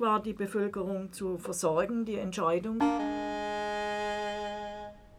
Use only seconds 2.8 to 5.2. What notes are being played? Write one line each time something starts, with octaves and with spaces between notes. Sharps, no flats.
A#3 D4
G#3